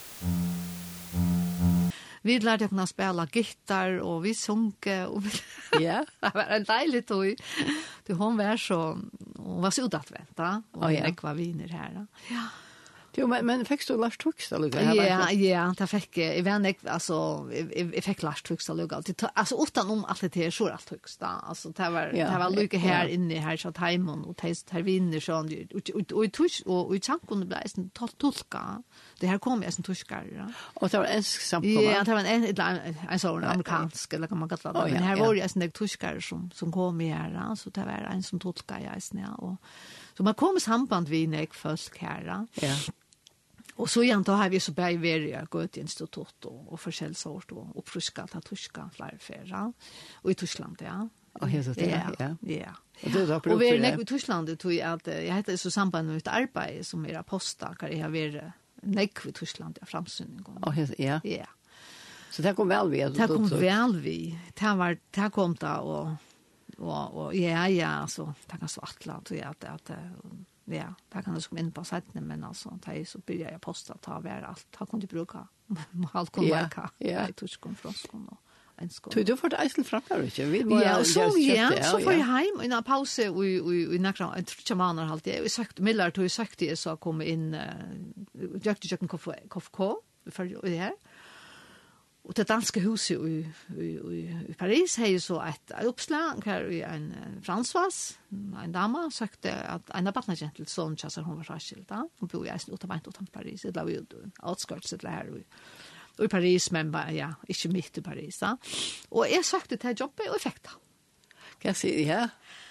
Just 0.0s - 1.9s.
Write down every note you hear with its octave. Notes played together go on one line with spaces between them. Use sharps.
F2
F2
F2